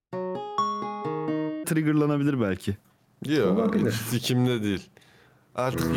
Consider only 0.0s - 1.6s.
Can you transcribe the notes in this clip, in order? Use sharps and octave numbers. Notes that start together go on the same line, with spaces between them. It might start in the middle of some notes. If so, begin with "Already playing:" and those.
F#3
G#4
G#3 C#6
G#4
D#3
D#4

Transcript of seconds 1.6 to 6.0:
triggerlanabilir belki. Yok, sikimde değil. Artık